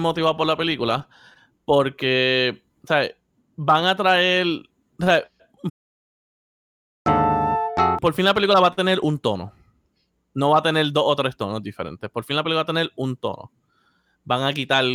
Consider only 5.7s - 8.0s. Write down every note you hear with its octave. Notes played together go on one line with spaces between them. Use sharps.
D#2 G#2 D3 A4 F5 F#5 A5 E6
F2 F#4 G#4 F#5 A5 E6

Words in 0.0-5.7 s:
motivado por la película porque o van a traer, o